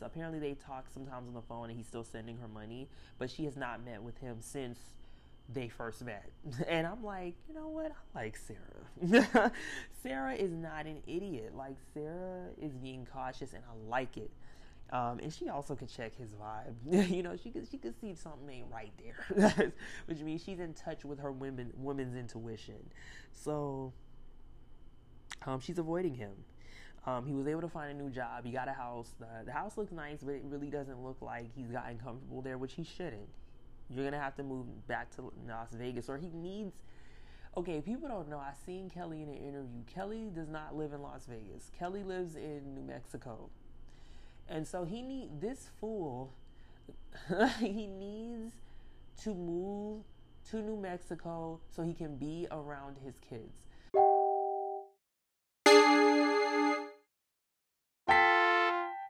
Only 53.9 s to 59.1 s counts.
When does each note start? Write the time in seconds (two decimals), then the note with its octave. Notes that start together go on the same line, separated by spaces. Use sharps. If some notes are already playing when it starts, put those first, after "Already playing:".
53.94 G4 D#5 F#5 G5
55.66 D4 G#4 C7
58.09 F4 A4 G5 A5 B6